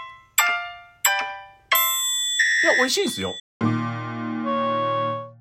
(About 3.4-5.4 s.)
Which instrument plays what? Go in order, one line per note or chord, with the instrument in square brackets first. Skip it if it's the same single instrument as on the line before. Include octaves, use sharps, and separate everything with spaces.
[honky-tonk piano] A#2 D#3 D6
[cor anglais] C#5